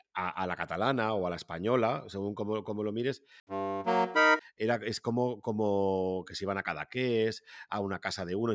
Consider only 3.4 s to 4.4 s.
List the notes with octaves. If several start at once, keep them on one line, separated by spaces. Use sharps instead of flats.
G2
F#3 A#3
D#4 A#4 B5